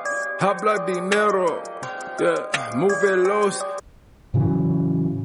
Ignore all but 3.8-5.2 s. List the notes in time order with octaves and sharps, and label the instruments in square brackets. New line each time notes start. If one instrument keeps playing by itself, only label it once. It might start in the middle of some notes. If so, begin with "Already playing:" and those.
[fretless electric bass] A2 C#3 E3 F#3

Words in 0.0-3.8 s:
Habla dinero. Yeah. Move los